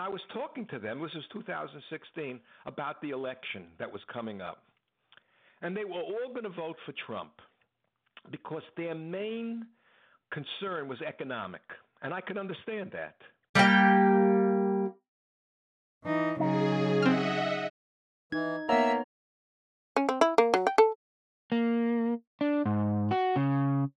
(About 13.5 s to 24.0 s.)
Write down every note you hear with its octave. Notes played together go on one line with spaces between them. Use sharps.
G3 A#3 G4 G5
E3 D#4
C#3 F#3 D#4 G#4
C4 D#5 E5 F#5 F6
E3 D#4 G#6
A#3 B3 C#5 E5 F#5 A#5 E6
C#4
C4
E4
A#3
F#3
G5
A4
A#3
D4
G#2
F#4
C#3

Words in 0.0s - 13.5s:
I was talking to them, this was 2016, about the election that was coming up. And they were all going to vote for Trump because their main concern was economic. And I could understand that.